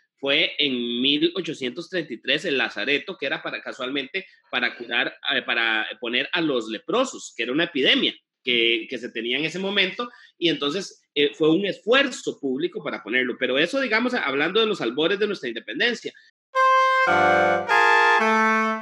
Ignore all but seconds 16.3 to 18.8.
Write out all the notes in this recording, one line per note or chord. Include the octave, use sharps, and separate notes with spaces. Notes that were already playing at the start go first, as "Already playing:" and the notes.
C5
G2 F3 D4 F#5
F4 G#4 A#4 A5
A3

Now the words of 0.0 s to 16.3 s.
fue en 1833 el Lazareto, que era para casualmente para curar, eh, para poner a los leprosos, que era una epidemia que, que se tenía en ese momento, y entonces eh, fue un esfuerzo público para ponerlo. Pero eso, digamos, hablando de los albores de nuestra independencia,